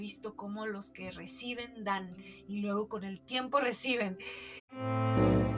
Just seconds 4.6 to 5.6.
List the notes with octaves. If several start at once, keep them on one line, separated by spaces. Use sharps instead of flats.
A2 C4
B1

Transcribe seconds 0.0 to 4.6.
visto cómo los que reciben dan y luego con el tiempo reciben.